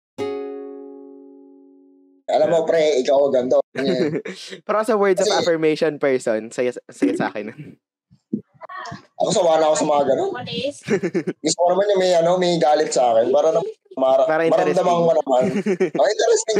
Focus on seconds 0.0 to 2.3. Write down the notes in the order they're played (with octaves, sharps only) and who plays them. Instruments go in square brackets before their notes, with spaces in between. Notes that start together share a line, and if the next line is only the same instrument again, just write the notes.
[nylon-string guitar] C#4 F#4 G#4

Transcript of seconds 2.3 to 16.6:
Alam mo, pre, ikaw ganito. Pero sa words of affirmation person, saya, saya sa akin. Ako sawa na ako sa mga ganun. Gusto ko naman yung may, ano, may galit sa akin. Para na, mara, Para interesting. maramdaman ko naman. Oh, interesting